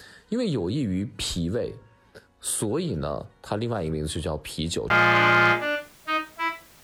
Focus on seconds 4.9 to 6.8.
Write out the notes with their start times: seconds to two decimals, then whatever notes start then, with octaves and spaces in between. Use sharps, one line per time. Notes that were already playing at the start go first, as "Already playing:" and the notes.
Already playing: A#2 F3 G#3
5.14 D4
5.61 D4
6.07 D#4
6.38 E4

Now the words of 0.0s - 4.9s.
因为有益于脾胃，所以呢，它另外一个名字就叫啤酒。